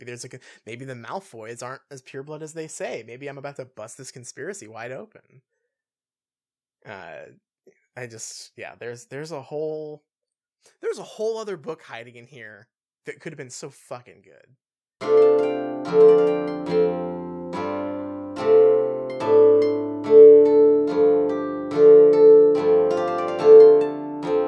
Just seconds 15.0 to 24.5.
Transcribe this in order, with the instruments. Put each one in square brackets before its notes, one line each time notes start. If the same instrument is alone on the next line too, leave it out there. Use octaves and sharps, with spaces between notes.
[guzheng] C3 A3 D4 F4 C6
A5 C6
F5 G5
F2 D3 F3 C4 F4
C5
D5
F5
G5
C6
F2 F3 C4 C6
G2 G3 C4 F4
C3 A3 C4 F4 A5
C6
A2 A3 D4 A5
C6
D3 A3 D4
A4
G2 F3 A3 F4
G4
D3 F3 A3 F4
A4
G2 F3 A3 C4
F4
G4
C5
D5
F5
D3 A3 F4 A5
C6
A5
F2 F3 C4